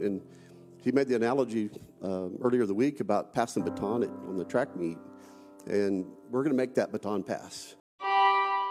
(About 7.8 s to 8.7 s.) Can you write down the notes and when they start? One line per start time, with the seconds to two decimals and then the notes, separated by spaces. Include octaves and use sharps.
8.01 G4 B5